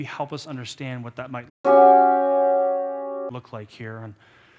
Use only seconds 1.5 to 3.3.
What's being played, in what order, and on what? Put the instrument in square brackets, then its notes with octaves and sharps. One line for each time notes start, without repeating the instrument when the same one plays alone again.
[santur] C#4 F#4 G4 G#5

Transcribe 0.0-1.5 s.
help us understand what that might